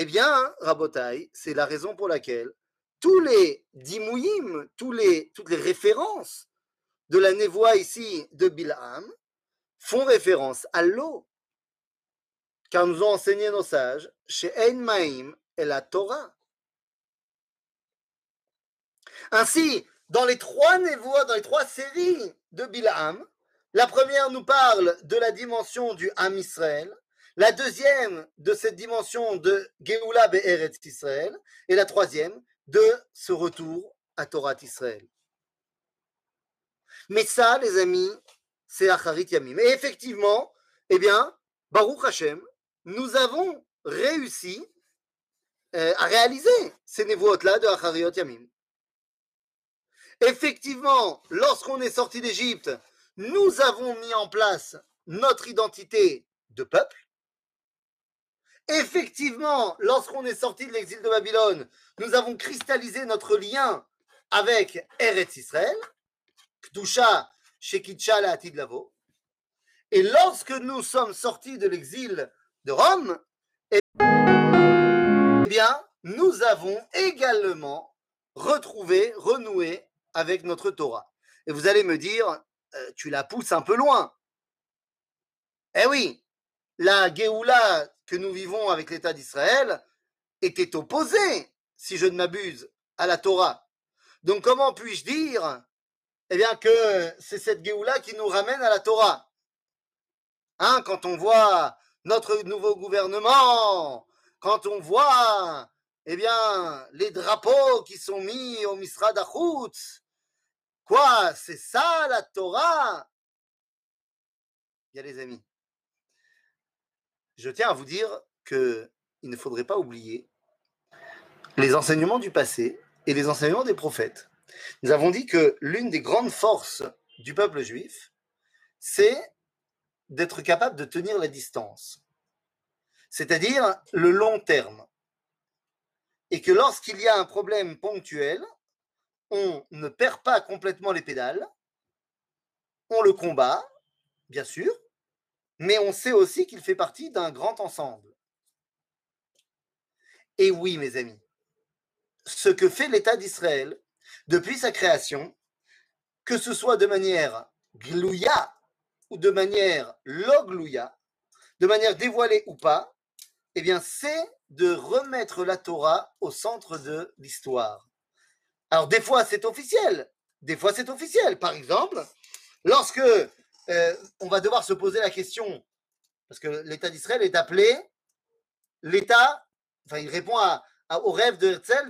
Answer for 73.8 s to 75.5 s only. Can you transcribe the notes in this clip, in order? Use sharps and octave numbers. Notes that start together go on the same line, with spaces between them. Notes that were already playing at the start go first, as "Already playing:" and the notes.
D#3 G#3 B3 G#4
F#4
F4
A#2 G#3 C#4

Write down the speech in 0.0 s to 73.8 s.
bien, Rabotai, c'est la raison pour laquelle tous les les, toutes les références de la névoie ici de Bilham font référence à l'eau. Car nous ont enseigné nos sages, chez Ein Maïm et la Torah. Ainsi, dans les trois névois, dans les trois séries de Bilham, la première nous parle de la dimension du Ham Israël, la deuxième de cette dimension de Geoula Be'eretz Israël, et la troisième de ce retour à Torah Israël. Mais ça, les amis, c'est Acharit Yamim. Et effectivement, eh bien, Baruch Hashem, nous avons réussi euh, à réaliser ces névotes-là de Achariot Yamim. Effectivement, lorsqu'on est sorti d'Égypte, nous avons mis en place notre identité de peuple. Effectivement, lorsqu'on est sorti de l'exil de Babylone, nous avons cristallisé notre lien avec Eretz Israël, Kdusha et lorsque nous sommes sortis de l'exil de Rome, eh